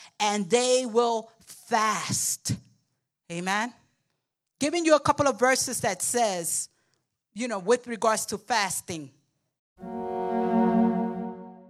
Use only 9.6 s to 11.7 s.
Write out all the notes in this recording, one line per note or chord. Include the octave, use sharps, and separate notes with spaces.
F#3 A#3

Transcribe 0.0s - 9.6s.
and they will fast. Amen. Giving you a couple of verses that says, you know, with regards to fasting.